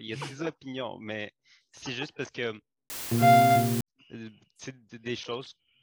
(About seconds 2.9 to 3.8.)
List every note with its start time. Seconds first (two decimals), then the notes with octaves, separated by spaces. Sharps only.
3.11 A#2
3.21 C3 F5
3.56 A#2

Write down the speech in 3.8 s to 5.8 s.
euh, c'est des choses